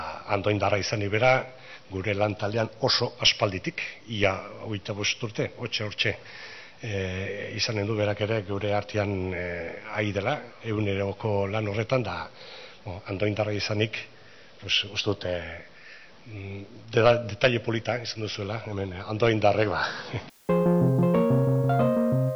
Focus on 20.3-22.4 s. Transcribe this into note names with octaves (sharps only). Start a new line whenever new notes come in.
F3 G#4 C5
F3
C3
F3 C5
A#3 A#4 C#5
C3
C3
C3
F5
A#3 C5 D#5
A#3
C3